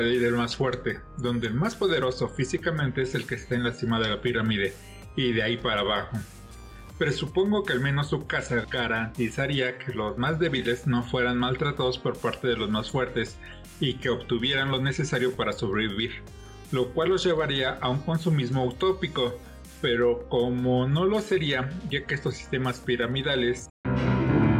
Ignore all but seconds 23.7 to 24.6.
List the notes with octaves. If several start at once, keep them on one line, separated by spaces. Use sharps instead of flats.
C2 C3 B3
E3
C2 C3
E4
D2 D3
A2
B2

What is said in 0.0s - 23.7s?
ley del más fuerte, donde el más poderoso físicamente es el que está en la cima de la pirámide y de ahí para abajo. Pero supongo que al menos su casa garantizaría que los más débiles no fueran maltratados por parte de los más fuertes y que obtuvieran lo necesario para sobrevivir, lo cual los llevaría a un consumismo utópico, pero como no lo sería, ya que estos sistemas piramidales